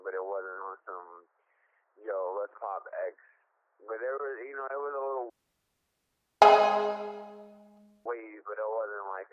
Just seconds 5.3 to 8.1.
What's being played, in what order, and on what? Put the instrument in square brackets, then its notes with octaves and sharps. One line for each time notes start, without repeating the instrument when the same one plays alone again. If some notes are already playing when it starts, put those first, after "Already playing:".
[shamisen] G#3 G#4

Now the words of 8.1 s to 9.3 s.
wave, but it wasn't like